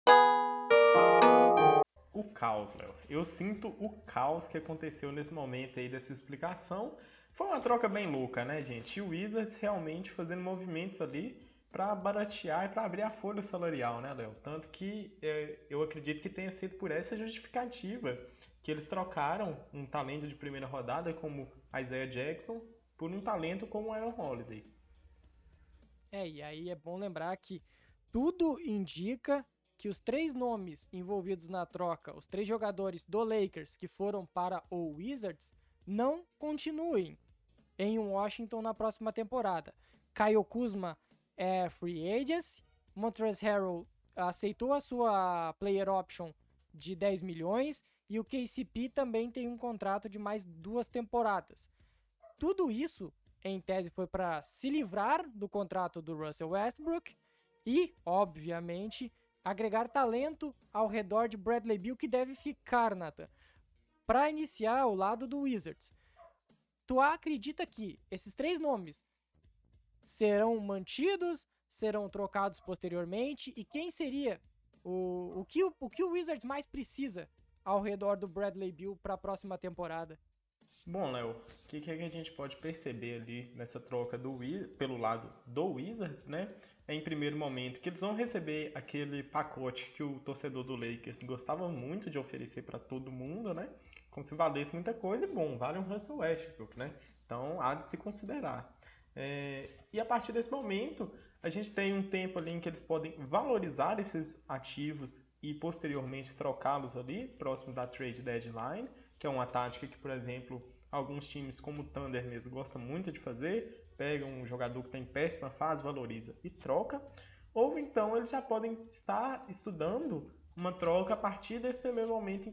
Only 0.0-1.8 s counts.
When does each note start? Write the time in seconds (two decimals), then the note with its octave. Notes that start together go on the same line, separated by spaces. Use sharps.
0.07 B3 G#4
0.71 A#4 D5
0.94 F3 G#4 D#5
1.22 A#3 B3
1.57 D3 D#3 G5